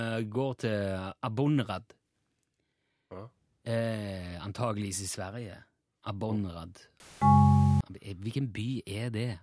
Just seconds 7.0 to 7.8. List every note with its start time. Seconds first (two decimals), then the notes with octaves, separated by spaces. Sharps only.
7.22 F#2 C#3 G#3 G#5 C#6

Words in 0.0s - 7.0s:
går til Abonrad. Ja. Eh, antageligvis i Sverige. Abonrad.